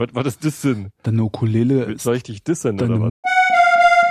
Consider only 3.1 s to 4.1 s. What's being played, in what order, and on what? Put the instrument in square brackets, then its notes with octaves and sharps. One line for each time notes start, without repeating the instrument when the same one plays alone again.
[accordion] F#5
F5
F5